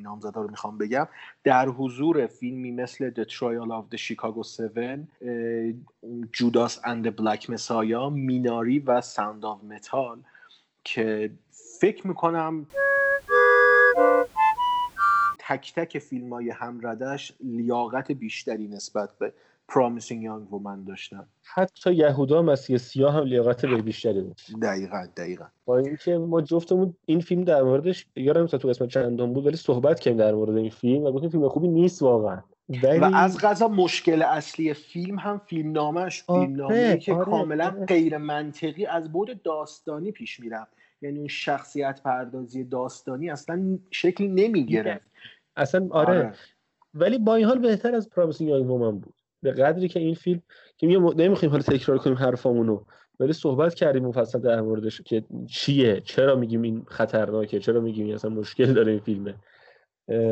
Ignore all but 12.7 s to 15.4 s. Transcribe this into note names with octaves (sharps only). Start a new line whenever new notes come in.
C#5
G#4 B4 D6 G#6
D4 B4 C5 F5
A5 C6
B5
D6 F6 G6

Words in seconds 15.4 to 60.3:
تک تک فیلم های همردش لیاقت بیشتری نسبت به Promising Young Woman داشتن حتی یهودا مسیح سیاه هم لیاقت به بیشتری داشت دقیقا دقیقا. با اینکه ما جفتمون این فیلم در موردش یادم تو قسمت چندم بود ولی صحبت کردیم در مورد این فیلم و گفتیم فیلم خوبی نیست واقعا. ولی و از غذا مشکل اصلی فیلم هم فیلم نامش آره، فیلم نامه که آره، کاملا آره. غیر منطقی از بود داستانی پیش می‌رفت. یعنی اون شخصیت پردازی داستانی اصلا شکلی نمی‌گرفت. اصلا آره. ولی با این حال بهتر از پرامسینگ یانگ وومن بود. به قدری که این فیلم که میگم نمی‌خوایم حالا تکرار کنیم حرفامونو ولی صحبت کردیم مفصل در موردش که چیه؟ چرا میگیم این خطرناکه؟ چرا میگیم این اصلا مشکل داره این فیلمه؟